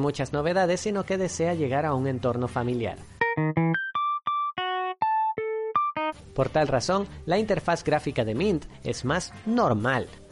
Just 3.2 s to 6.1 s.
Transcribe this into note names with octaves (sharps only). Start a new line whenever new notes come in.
A#4
D#3
E3
G6
D6
D6
F#4
A5
A4
D6
D#4